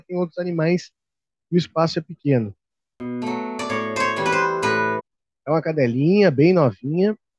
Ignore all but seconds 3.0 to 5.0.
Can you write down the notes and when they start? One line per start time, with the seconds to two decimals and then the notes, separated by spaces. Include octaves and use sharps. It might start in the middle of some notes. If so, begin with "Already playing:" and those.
Already playing: B2
3.22 F#3 A3
3.59 D5
3.69 A2 C#5
3.96 C5 C#5
4.16 E3 G3
4.26 B4
4.32 C5
4.63 A2 B4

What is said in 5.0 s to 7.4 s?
É uma cadelinha bem novinha